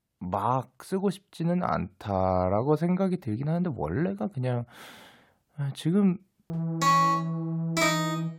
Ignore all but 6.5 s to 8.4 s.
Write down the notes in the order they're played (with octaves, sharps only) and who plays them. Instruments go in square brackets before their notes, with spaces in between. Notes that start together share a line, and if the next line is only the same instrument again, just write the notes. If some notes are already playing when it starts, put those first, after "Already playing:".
Already playing: [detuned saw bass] E3
[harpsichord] C#4
E4
D#4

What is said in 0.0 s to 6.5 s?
막 쓰고 싶지는 않다라고 생각이 들긴 하는데, 원래가 그냥, 아, 지금